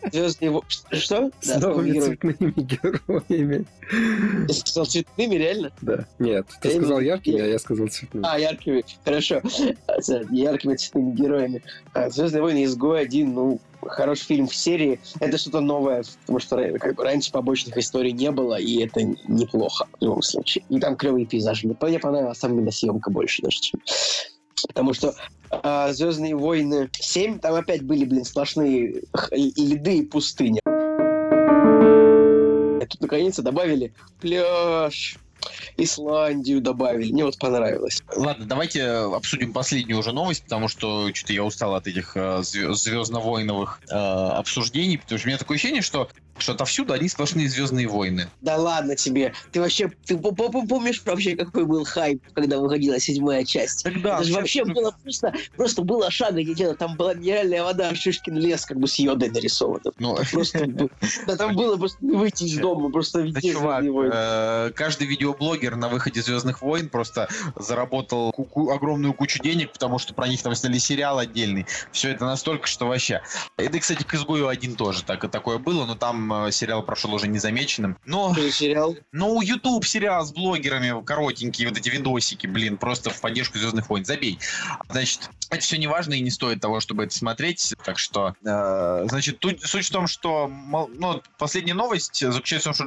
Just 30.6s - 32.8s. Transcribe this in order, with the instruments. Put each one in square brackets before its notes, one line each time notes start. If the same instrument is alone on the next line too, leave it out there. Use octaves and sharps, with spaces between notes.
[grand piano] D#4
D#4
D#4
D4
A3
A3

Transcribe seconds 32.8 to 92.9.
А тут наконец-то добавили пляж, Исландию добавили. Мне вот понравилось. Ладно, давайте обсудим последнюю уже новость, потому что что-то я устал от этих э, звездно-войновых э, обсуждений, потому что у меня такое ощущение, что, что отовсюду одни сплошные звездные войны. Да ладно тебе. Ты вообще ты по- по- помнишь вообще, какой был хайп, когда выходила седьмая часть? Тогда Это же вообще было просто, просто было шага не дело. Там была нереальная вода, Шишкин лес, как бы с йодой нарисован. Ну, Просто, да там было просто выйти из дома, просто Да, чувак, Звездные войны. Видеоблогер на выходе Звездных войн просто заработал ку- огромную кучу денег, потому что про них там сняли сериал отдельный. Все это настолько, что вообще. Это, кстати, к изгою один тоже так, такое было, но там э, сериал прошел уже незамеченным. Но, за сериал? ну, YouTube сериал с блогерами, коротенькие вот эти видосики, блин, просто в поддержку Звездных войн. Забей. Значит, это все не важно и не стоит того, чтобы это смотреть. Так что, э, значит, тут суть в том, что ну, последняя новость заключается в том,